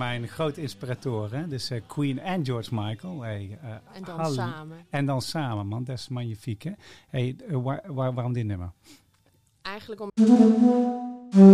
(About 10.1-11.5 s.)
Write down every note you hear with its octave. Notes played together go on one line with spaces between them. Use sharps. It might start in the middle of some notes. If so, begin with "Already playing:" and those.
A3
B3
A3
B3
G3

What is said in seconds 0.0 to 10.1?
mijn grote inspiratoren. Dus uh, Queen en George Michael. Hey, uh, en dan samen. En dan samen, man. Dat is magnifiek, hè? Hey, waar, waar, waarom dit nummer? Eigenlijk om